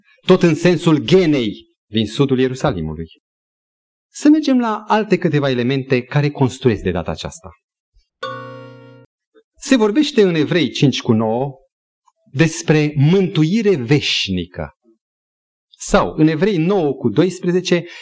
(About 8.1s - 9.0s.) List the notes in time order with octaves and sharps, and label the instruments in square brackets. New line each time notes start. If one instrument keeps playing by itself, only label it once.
[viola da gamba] B2 C#4 A#4 [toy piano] C5 [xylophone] C#6 D6 F#6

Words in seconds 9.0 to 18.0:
Se vorbește în Evrei 5 cu 9 despre mântuire veșnică. Sau în Evrei 9 cu 12,